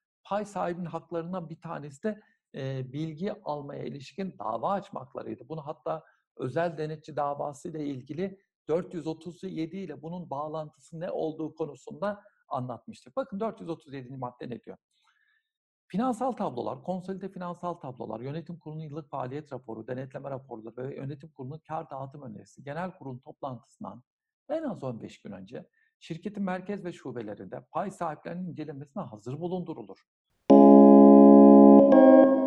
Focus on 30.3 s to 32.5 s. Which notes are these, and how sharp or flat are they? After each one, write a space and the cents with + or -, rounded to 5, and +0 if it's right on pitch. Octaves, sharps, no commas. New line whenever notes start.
G#3 +0 C#4 +0 F4 -45
C4 +0 D#4 +30 C#5 -40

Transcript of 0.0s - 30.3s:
pay sahibinin haklarından bir tanesi de e, bilgi almaya ilişkin dava açmaklarıydı. Bunu hatta özel denetçi davası ile ilgili 437 ile bunun bağlantısı ne olduğu konusunda anlatmıştık. Bakın 437. madde ne diyor? Finansal tablolar, konsolide finansal tablolar, yönetim kurulunun yıllık faaliyet raporu, denetleme raporları ve yönetim kurulunun kar dağıtım önerisi genel kurulun toplantısından en az 15 gün önce şirketin merkez ve şubelerinde pay sahiplerinin incelemesine hazır bulundurulur.